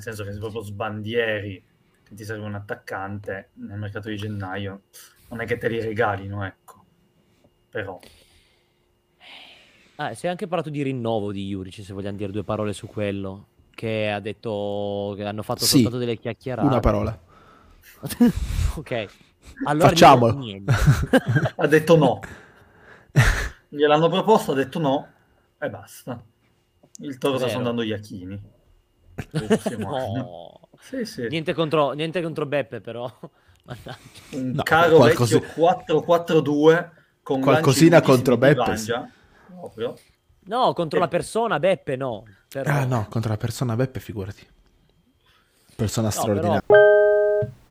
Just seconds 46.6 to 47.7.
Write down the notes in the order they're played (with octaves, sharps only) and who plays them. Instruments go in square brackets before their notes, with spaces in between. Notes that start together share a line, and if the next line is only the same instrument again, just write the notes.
[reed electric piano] G#4 D#5 G6